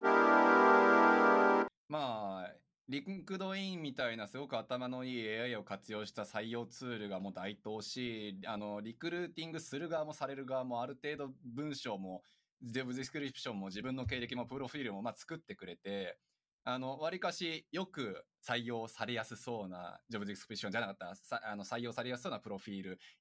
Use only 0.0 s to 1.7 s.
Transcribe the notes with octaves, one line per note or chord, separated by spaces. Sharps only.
G#3 B3 D4 E4 G4 A#4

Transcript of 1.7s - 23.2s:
まあ、リンクドインみたいなすごく頭のいい AI を活用した採用ツールがもう台頭し、あの、リクルーティングする側もされる側もある程度文章も、デブディスクリプションも自分の経歴もプロフィールもまあ作ってくれて、あの、わりかしよく採用されやすそうな、ジョブディスクリプションじゃなかった、あの採用されやすそうなプロフィール。